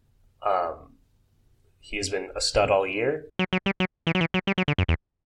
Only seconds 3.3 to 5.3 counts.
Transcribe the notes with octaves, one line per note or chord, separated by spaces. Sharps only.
F#3
F#3
G3
F#3
E3
F#3
E3
F#3
G3
F#3
D3
F#2
E2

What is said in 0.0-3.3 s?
Um, he has been a stud all year.